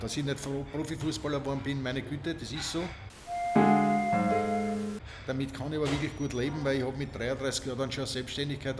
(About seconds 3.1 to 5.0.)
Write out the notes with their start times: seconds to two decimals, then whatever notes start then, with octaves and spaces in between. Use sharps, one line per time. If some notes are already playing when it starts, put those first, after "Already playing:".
3.27 F5
3.55 D3 G#3 F#4 F#5 G#5
4.13 G#2 F#3
4.30 G#3 G#4 A4